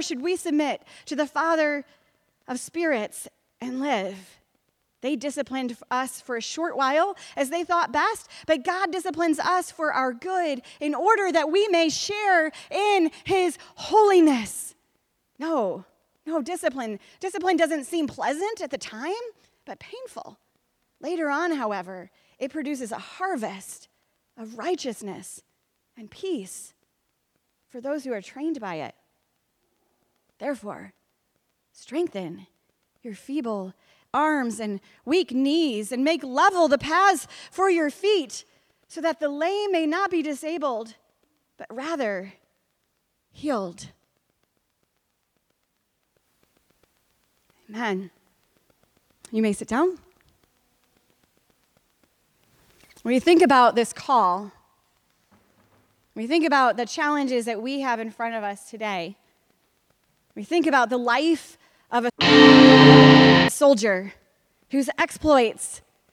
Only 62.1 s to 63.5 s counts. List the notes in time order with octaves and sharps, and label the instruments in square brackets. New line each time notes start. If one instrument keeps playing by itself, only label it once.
[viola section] D3 C4 [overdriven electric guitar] F3 D#4